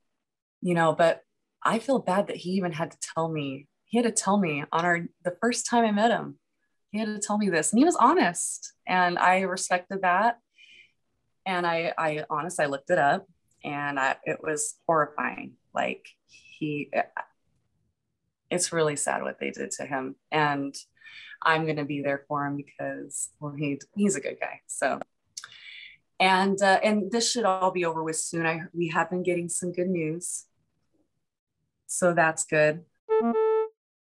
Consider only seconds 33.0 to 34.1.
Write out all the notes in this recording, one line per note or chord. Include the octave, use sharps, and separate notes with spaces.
A4
A#3
A4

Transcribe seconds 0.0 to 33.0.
you know but i feel bad that he even had to tell me he had to tell me on our the first time i met him he had to tell me this and he was honest and i respected that and i i honest i looked it up and I, it was horrifying like he it's really sad what they did to him and i'm going to be there for him because well he he's a good guy so and uh, and this should all be over with soon. I we have been getting some good news, so that's good.